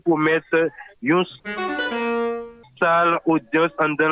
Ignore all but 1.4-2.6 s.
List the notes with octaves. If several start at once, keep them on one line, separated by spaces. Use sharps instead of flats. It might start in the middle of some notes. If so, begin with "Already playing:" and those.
G#3
F#4
D4
B4
A#3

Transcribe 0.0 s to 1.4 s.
pour yon